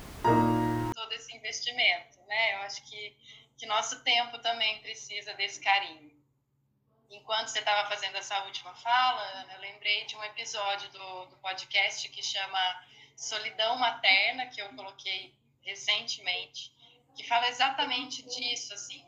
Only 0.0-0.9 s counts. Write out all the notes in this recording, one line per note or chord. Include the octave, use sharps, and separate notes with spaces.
A#2 A#3 D#4 A#5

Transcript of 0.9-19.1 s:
todo esse investimento, né? Eu acho que, que nosso tempo também precisa desse carinho. Enquanto você estava fazendo essa última fala, eu lembrei de um episódio do, do podcast que chama Solidão Materna, que eu coloquei recentemente, que fala exatamente disso, assim,